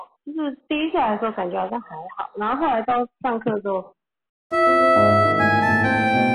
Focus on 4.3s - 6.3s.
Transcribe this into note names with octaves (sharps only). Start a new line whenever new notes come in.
F4 E5
C4
C4
G#2
G#2
D#3
A2 G#5
A#3
A5
A2
C4 G5
C4
B2